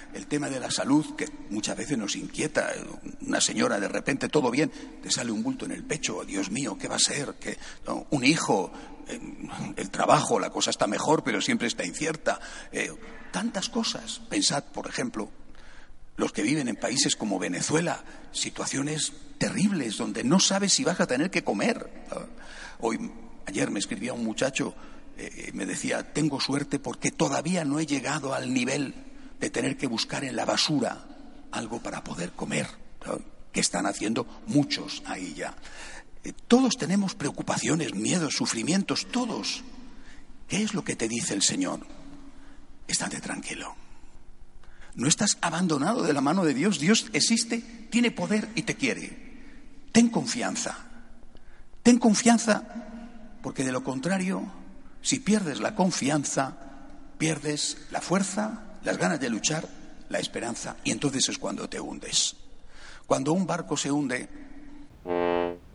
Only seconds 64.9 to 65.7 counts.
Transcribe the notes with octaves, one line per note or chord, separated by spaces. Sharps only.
F2